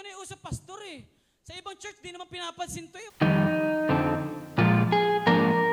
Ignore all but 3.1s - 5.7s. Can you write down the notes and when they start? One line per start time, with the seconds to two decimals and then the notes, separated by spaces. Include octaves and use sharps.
3.21 F2 D#3 G3 D#4
3.89 F2 D3 F3 C4
4.58 A#2 F3 G#3 F4
4.92 G#4
5.27 G#2 F3 A#3 D4 A#4